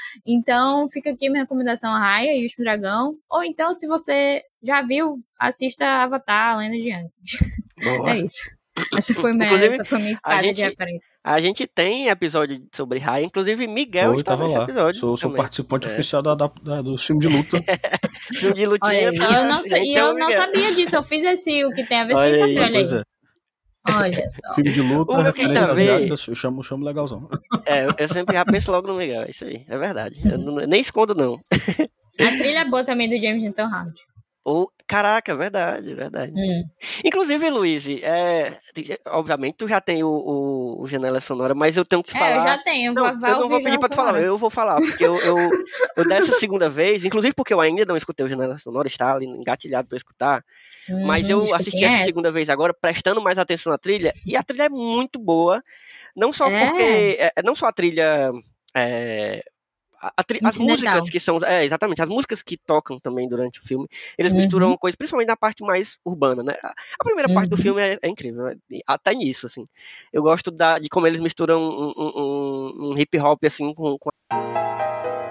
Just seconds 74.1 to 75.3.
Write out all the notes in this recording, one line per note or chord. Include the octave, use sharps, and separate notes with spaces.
A#2 G#3 G5 A#5
E5 G#5
D#5 G5
B4 D#5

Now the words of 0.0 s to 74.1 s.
Então, fica aqui minha recomendação a Raya e o Dragão. Ou então, se você já viu, assista Avatar, Lenda de Yang. Boa. É isso. Essa foi minha, Inclusive, essa foi minha escada gente- de referência. A gente tem episódio sobre Raya, inclusive Miguel Foi, tava lá. episódio. Sou, sou participante É. oficial da, da, da- do filme de luta. Filme de lutinha. Olha tá? eu não, e eu não sabia disso. Eu fiz esse, o que tem a ver Olha sem saber. Olha Pois aí. é. Olha só. Filme de luta, O meu que referências tem a ver- asiáticas, eu chamo, chamo legalzão. É, eu- sempre já penso logo no Miguel, é isso aí, é verdade. Eu não- nem escondo, não. A trilha é boa também do James Newton Howard. Ou, caraca, verdade, verdade. Hum. Inclusive, Luiz, é, obviamente tu já tem o, o, o Janela Sonora, mas eu tenho que falar. É, eu já tenho. Não, eu não vou pedir pra tu falar, eu vou falar, porque eu, eu, eu dessa segunda vez, inclusive porque eu ainda não escutei o Janela Sonora, está ali engatilhado pra escutar, mas Uhum, eu assisti essa essa. segunda vez agora, prestando mais atenção na trilha, e a trilha é muito boa, não só É. porque, é, não só a trilha, é, a- a tri- as músicas que são, é, exatamente, as músicas que tocam também durante o filme, eles Uhum. misturam coisas, principalmente na parte mais urbana, né, a, a primeira parte do Uhum. filme é, é incrível, né, até nisso, assim, eu gosto da, de como eles misturam um, um- um- hip hop, assim, com, com